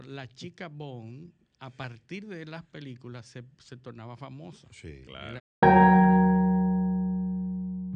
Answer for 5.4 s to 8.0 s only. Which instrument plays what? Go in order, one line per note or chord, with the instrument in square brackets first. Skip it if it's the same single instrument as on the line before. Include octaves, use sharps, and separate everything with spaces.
[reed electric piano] D#2 F#3 A#4 G5 A#5 G#6